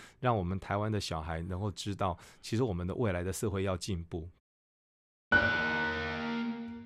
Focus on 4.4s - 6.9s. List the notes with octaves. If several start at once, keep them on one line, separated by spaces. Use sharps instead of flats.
A#3 G5 F#6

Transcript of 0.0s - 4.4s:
让我们台湾的小孩能够知道，其实我们的未来的社会要进步。